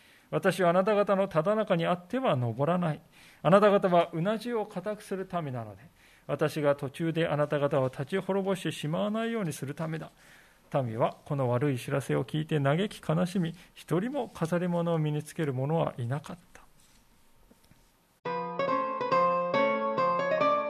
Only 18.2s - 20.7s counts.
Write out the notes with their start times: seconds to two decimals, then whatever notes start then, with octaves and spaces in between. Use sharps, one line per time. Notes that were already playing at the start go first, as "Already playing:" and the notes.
18.25 F3 B4
18.59 C#5
18.68 A3 C#4 C5
19.01 B4
19.11 F3 C5
19.54 A3 C#4 C#5
19.97 F3 C5
20.19 C#5
20.31 D#5
20.40 A3 C#4 D5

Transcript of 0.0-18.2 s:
私はあなた方のただ中にあっては登らない。あなた方はうなじを固くするためなので、私が途中であなた方を立ち滅ぼしてしまわないようにするためだ。民はこの悪い知らせを聞いて嘆き悲しみ、一人も飾り物を身につける者はいなかった。